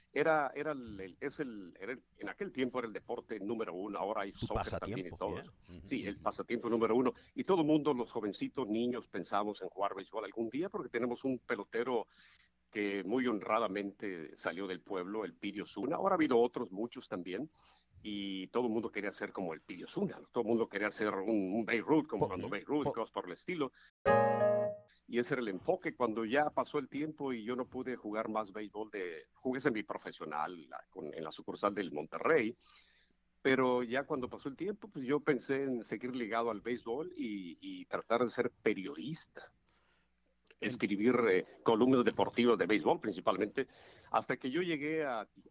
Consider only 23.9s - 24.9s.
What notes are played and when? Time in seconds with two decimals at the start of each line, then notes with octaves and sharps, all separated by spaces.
24.06 A#2 G#3 D#4 G#4 C#5
24.40 D#5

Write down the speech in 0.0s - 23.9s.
Era, era, el, es el, en aquel tiempo era el deporte número uno, ahora hay soccer también y todo. Sí, el pasatiempo número uno. Y todo el mundo, los jovencitos, niños, pensamos en jugar béisbol algún día porque tenemos un pelotero que muy honradamente salió del pueblo, el Pirio Zuna. Ahora ha habido otros, muchos también y todo el mundo quería ser como el Pillo Zuna, todo el mundo quería ser un, un Beirut, como cuando Beirut, cosas por el estilo,